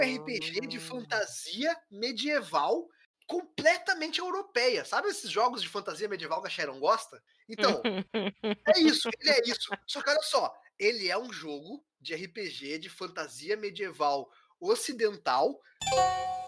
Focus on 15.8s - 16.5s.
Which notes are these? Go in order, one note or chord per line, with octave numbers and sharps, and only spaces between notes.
A5
G5
C5
F#4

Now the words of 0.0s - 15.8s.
RPG de fantasia medieval completamente europeia. Sabe esses jogos de fantasia medieval que a Sharon gosta? Então, é isso, ele é isso. Só que olha só, ele é um jogo de RPG de fantasia medieval ocidental